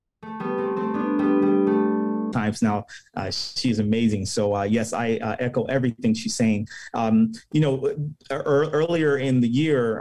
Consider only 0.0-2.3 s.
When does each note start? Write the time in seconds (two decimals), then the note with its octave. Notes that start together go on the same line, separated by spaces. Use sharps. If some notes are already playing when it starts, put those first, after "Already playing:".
0.22 A3
0.40 G3 B3
0.58 A3 C4
0.76 A3 C4
0.94 B3 D4
1.19 G3 B3
1.42 G3
1.67 A3